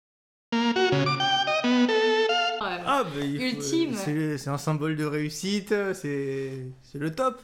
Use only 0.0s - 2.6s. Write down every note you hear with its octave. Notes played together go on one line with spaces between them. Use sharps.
A#3
F#4
C#3
D6
G5
D#5
B3
A4
F5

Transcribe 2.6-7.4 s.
euh, Ah, bah, Ultime. C'est un symbole de réussite, c'est le top.